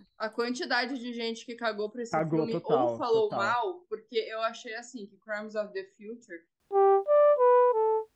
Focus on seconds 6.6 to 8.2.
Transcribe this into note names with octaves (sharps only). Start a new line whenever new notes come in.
G4
D5
B4
A4